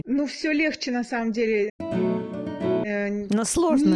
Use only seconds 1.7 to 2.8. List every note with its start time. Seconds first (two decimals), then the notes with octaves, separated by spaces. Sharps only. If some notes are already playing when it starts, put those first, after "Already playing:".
1.80 E4
1.91 B2 F#3 A3 D#4
2.33 D4
2.46 D#4
2.60 B2 F#3 A3 E4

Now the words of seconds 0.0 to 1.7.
Ну, все легче на самом деле.